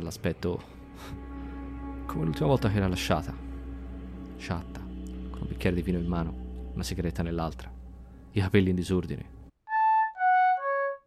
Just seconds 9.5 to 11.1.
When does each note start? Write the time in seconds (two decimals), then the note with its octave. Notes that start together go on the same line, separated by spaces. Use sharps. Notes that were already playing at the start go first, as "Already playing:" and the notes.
9.70 A5
10.18 F#5
10.60 C#5